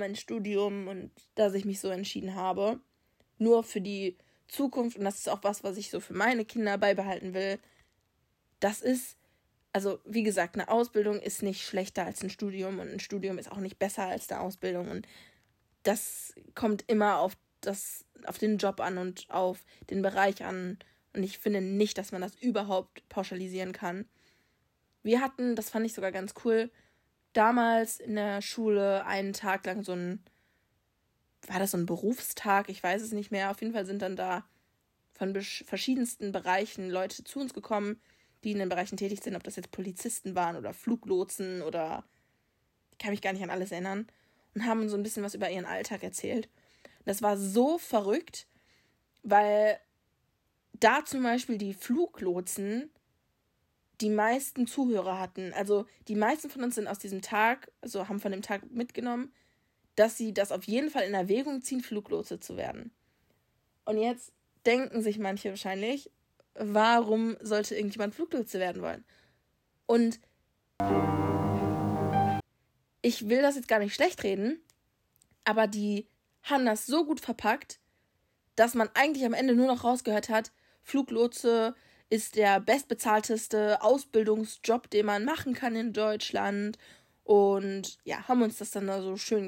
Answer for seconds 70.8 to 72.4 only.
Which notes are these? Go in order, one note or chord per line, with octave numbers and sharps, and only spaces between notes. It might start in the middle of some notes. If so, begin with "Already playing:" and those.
Already playing: G2 F5
D#3 G3
G2
D#3 G3
G#2
D#3 G3
G#2
D#3 G3
G#2 G5